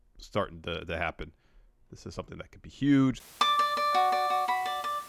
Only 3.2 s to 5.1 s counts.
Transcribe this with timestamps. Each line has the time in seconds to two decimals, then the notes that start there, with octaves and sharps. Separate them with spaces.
3.41 D5 D6
3.59 D5
3.77 D5
3.94 F#4
4.12 D5
4.30 F#4
4.48 F#4 B5
4.66 D5
4.84 D5